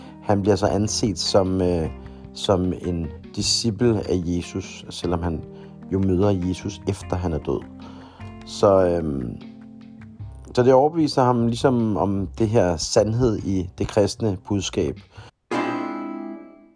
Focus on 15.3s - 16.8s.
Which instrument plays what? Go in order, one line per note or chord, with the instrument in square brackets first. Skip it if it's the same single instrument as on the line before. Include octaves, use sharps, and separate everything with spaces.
[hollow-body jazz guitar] G#3 C4 D4 E4 F4 G#4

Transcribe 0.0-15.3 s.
han bliver så anset som, øh, som en disciple af Jesus, selvom han jo møder Jesus efter han er død. Så, øh, så det overbeviser ham ligesom om det her sandhed i det kristne budskab.